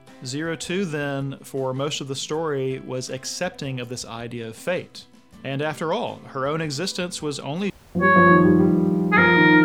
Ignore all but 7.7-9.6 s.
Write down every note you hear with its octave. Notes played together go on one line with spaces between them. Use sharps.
F3
G3 C#5
F3
D#3
G3
G3
G#4
F3 A#4
D#3